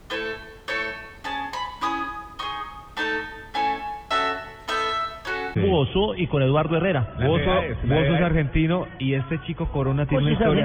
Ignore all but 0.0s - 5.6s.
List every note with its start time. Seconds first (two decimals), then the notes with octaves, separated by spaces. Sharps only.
0.10 A3 E4 A4 B4
0.68 A3 E4 A4 C#5
1.24 C#4 G#4 A5
1.53 B5
1.81 C#4 E4 G#4 D#6
2.39 D#4 G#4 C#6
2.97 A3 D#4 A4 A5
3.54 A3 C#4 E4 A4 G#5
4.11 C#4 F#4 A4 E5
4.68 B3 D#4 A4 E5
5.25 C#4 F#4 A4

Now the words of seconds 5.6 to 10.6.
Buoso y con Eduardo Herrera. Las Bozo, Bozo es edades. argentino y este chico Corona tiene ¿Vos una historia.